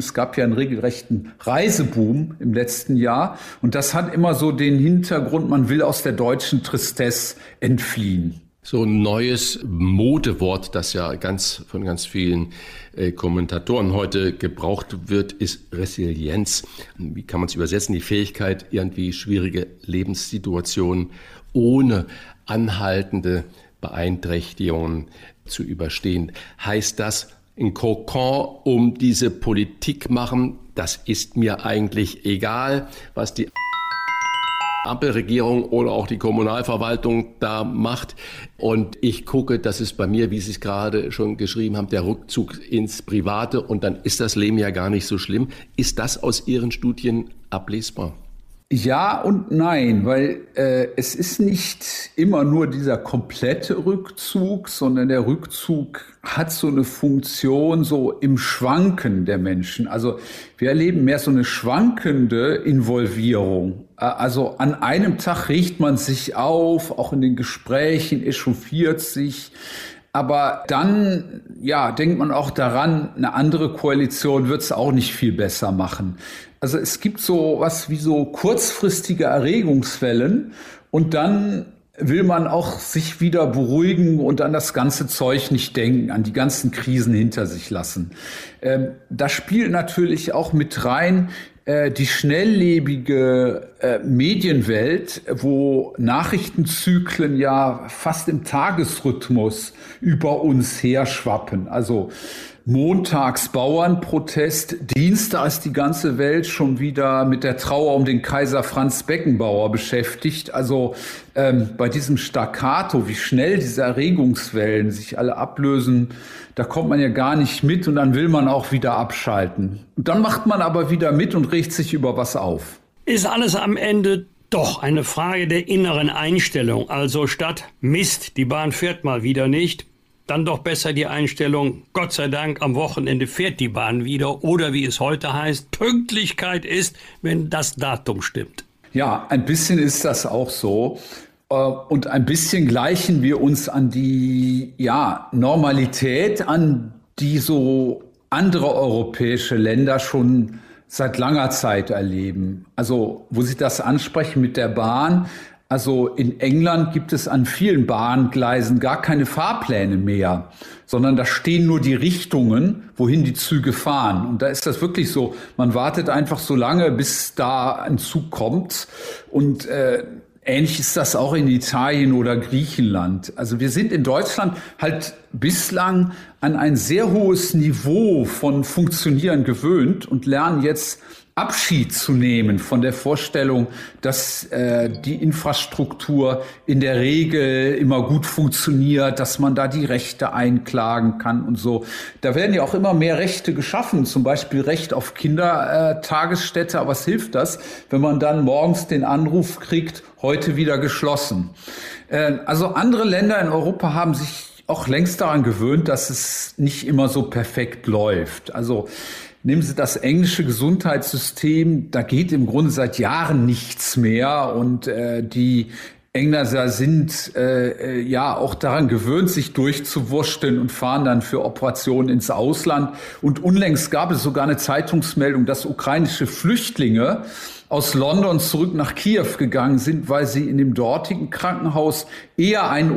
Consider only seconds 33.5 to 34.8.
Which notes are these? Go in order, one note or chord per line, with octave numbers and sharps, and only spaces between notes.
B5 B6
E6
G6
B5 C7
B5 C7
F#7
E6 F7
G#5 E7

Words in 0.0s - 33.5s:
Es gab ja einen regelrechten Reiseboom im letzten Jahr. Und das hat immer so den Hintergrund, man will aus der deutschen Tristesse entfliehen. So ein neues Modewort, das ja ganz von ganz vielen äh, Kommentatoren heute gebraucht wird, ist Resilienz. Wie kann man es übersetzen? Die Fähigkeit, irgendwie schwierige Lebenssituationen ohne anhaltende Beeinträchtigungen zu überstehen. Heißt das, ein Kokon um diese Politik machen, das ist mir eigentlich egal, was die